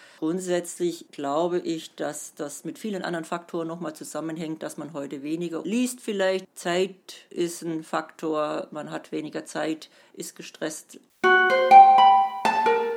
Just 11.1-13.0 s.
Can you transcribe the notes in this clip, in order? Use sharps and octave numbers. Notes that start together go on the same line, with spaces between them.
F#4
C5
G5
B5
A5
A#4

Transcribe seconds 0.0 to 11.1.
Grundsätzlich glaube ich, dass das mit vielen anderen Faktoren nochmal zusammenhängt, dass man heute weniger liest vielleicht. Zeit ist ein Faktor, man hat weniger Zeit, ist gestresst.